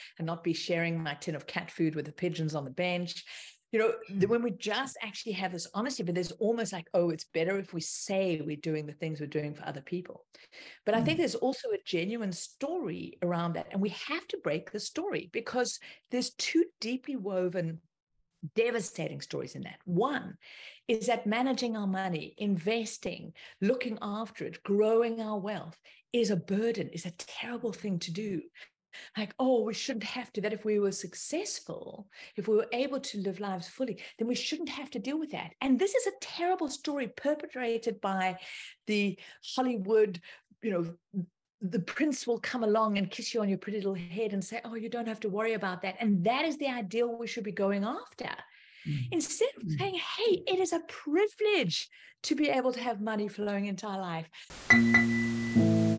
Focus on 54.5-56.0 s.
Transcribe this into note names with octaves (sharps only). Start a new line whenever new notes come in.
A#2 B6
B6
A2 E3